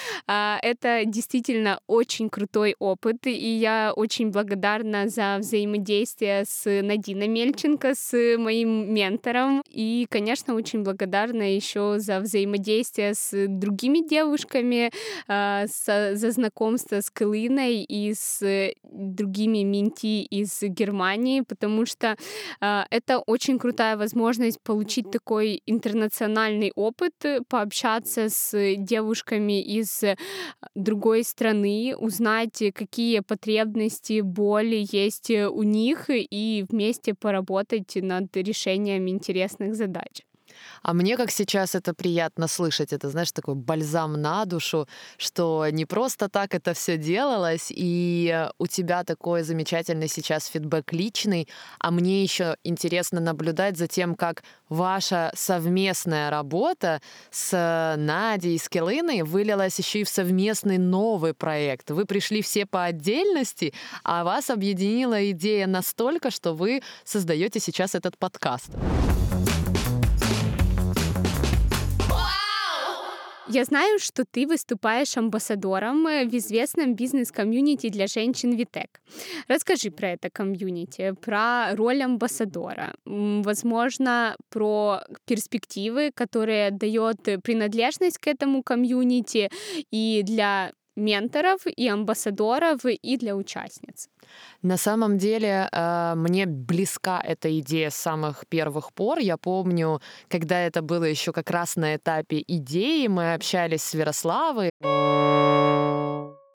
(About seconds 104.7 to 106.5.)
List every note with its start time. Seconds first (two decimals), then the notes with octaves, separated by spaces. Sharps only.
104.83 D3 C#5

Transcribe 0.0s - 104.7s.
А, это действительно очень крутой опыт, и я очень благодарна за взаимодействие с Надиной Мельченко, с моим ментором, и, конечно, очень благодарна еще за взаимодействие с другими девушками, а, за знакомство с Кылиной и с другими менти из Германии, потому что а, это очень очень крутая возможность получить такой интернациональный опыт, пообщаться с девушками из другой страны, узнать, какие потребности, боли есть у них, и вместе поработать над решением интересных задач. А мне, как сейчас это приятно слышать, это, знаешь, такой бальзам на душу, что не просто так это все делалось, и у тебя такой замечательный сейчас фидбэк личный, а мне еще интересно наблюдать за тем, как ваша совместная работа с Надей и с Келыной вылилась еще и в совместный новый проект. Вы пришли все по отдельности, а вас объединила идея настолько, что вы создаете сейчас этот подкаст. Я знаю, что ты выступаешь амбассадором э, в известном бизнес-комьюнити для женщин Витек. Расскажи про это комьюнити, про роль амбассадора, возможно, про перспективы, которые дает принадлежность к этому комьюнити и для менторов и амбассадоров и для участниц. На самом деле э, мне близка эта идея с самых первых пор. Я помню, когда это было еще как раз на этапе идеи, мы общались с Ярославой,